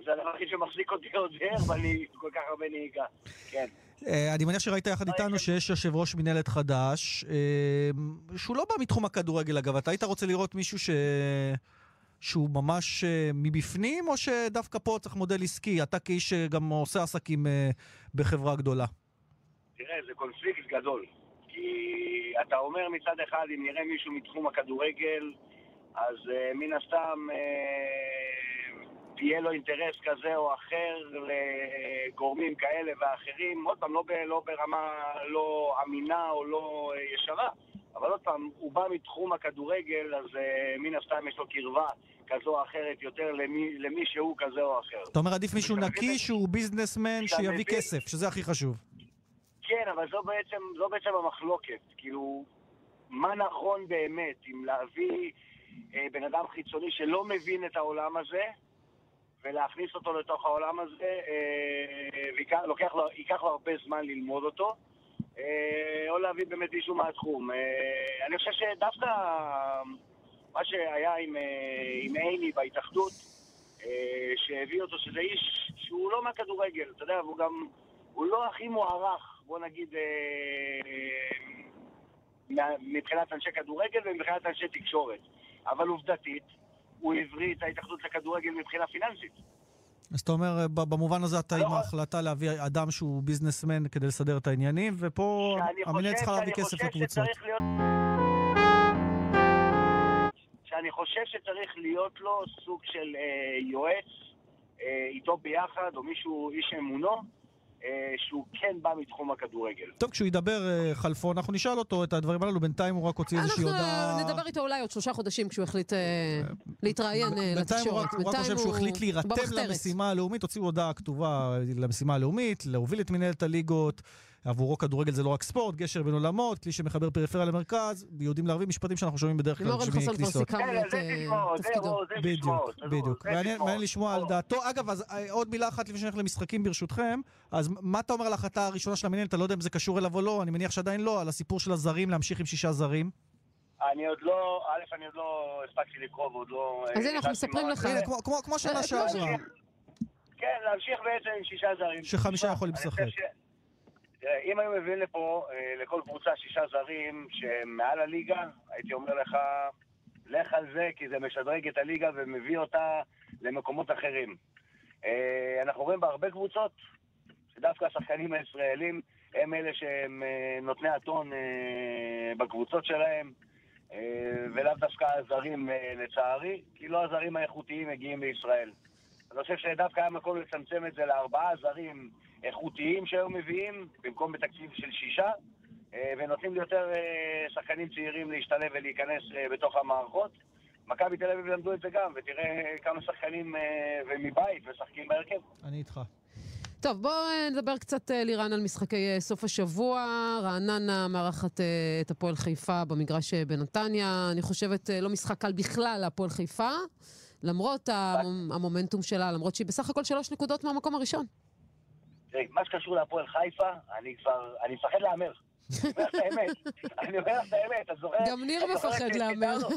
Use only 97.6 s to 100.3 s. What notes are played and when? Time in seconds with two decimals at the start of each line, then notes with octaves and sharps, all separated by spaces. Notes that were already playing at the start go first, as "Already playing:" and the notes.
Already playing: F2
97.78 F3 G#4
98.17 D3 B4
98.55 G1 G#4
98.95 F2
99.33 F3 G4
99.72 D3 G#4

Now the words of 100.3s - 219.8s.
שאני חושב שצריך להיות לו סוג של אה, יועץ אה, איתו ביחד, או מישהו, איש אמונו, שהוא כן בא מתחום הכדורגל. טוב, כשהוא ידבר אה, חלפון, אנחנו נשאל אותו את הדברים הללו, בינתיים הוא רק הוציא איזושהי הודעה... אנחנו נדבר איתו אולי עוד שלושה חודשים כשהוא החליט אה, להתראיין לתקשורת. בינתיים הוא רק חושב שהוא החליט להירתם למשימה הלאומית, הוציאו הודעה כתובה למשימה הלאומית, להוביל את מנהלת הליגות. עבורו כדורגל זה לא רק ספורט, גשר בין עולמות, כלי שמחבר פריפריה למרכז, יהודים לערבים, משפטים שאנחנו שומעים בדרך כלל בשביל כניסות. בדיוק, בדיוק. מעניין לשמוע על דעתו. אגב, אז עוד מילה אחת לפני שנלך למשחקים ברשותכם. אז מה אתה אומר על ההחלטה הראשונה של המנהלת? אני לא יודע אם זה קשור אליו או לא, אני מניח שעדיין לא, על הסיפור של הזרים, להמשיך עם שישה זרים. אני עוד לא, א', אני עוד לא הספקתי לקרוא ועוד לא... אז הנה, אנחנו מספרים לך. כמו שנה שעברה. כן, להמשיך בעצם עם שישה זרים. שחמישה יכולים לשחק. אם היו מביאים לפה, אה, לכל קבוצה שישה זרים שהם מעל הליגה, הייתי אומר לך, לך על זה, כי זה משדרג את הליגה ומביא אותה למקומות אחרים. אה, אנחנו רואים בהרבה קבוצות, שדווקא השחקנים הישראלים הם אלה שהם אה, נותני הטון בקבוצות שלהם, ולאו דווקא הזרים לצערי, כי לא הזרים האיכותיים מגיעים לישראל. אני חושב שדווקא היה מקום לצמצם את זה לארבעה זרים איכותיים שהיו מביאים, במקום בתקציב של שישה, אה, ונותנים ליותר אה, שחקנים צעירים להשתלב ולהיכנס אה, בתוך המערכות. מכבי תל אביב למדו את זה גם, ותראה כמה שחקנים ומבית משחקים בהרכב. אני איתך. טוב, בואו נדבר קצת, לירן, על משחקי סוף השבוע. רעננה מארחת את הפועל חיפה במגרש בנתניה. אני חושבת, לא משחק קל בכלל להפועל חיפה, למרות המומנטום שלה, למרות שהיא בסך הכל שלוש נקודות מהמקום הראשון. מה שקשור להפועל חיפה, אני כבר, אני מפחד להמר. אני אומר לך את האמת, אתה זוכר? גם ניר מפחד להמר.